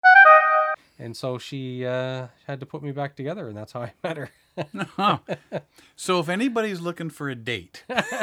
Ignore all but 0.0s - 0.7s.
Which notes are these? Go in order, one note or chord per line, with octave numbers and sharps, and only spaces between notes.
F#5
G5
D#5